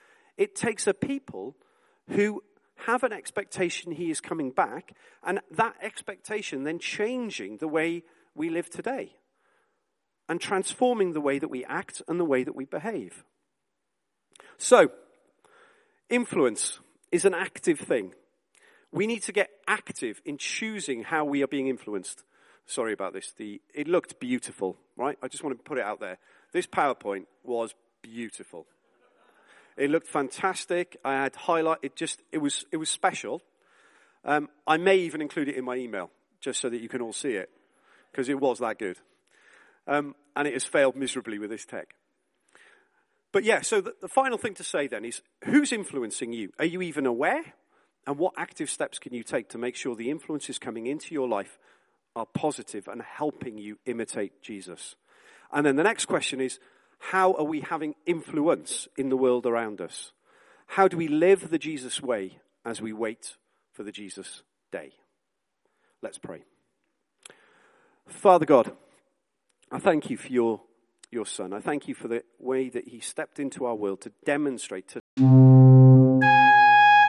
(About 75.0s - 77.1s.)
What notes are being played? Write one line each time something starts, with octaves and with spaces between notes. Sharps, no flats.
C3
G#5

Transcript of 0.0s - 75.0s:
it takes a people who have an expectation he is coming back, and that expectation then changing the way we live today and transforming the way that we act and the way that we behave. So, influence is an active thing. We need to get active in choosing how we are being influenced. Sorry about this. The, it looked beautiful, right? I just want to put it out there. This PowerPoint was beautiful. It looked fantastic. I had highlight. It just it was it was special. Um, I may even include it in my email just so that you can all see it because it was that good. Um, and it has failed miserably with this tech. But yeah, so the, the final thing to say then is who's influencing you? Are you even aware? And what active steps can you take to make sure the influences coming into your life are positive and helping you imitate Jesus? And then the next question is how are we having influence in the world around us? How do we live the Jesus way as we wait for the Jesus day? Let's pray. Father God, I thank you for your, your son. I thank you for the way that he stepped into our world to demonstrate, to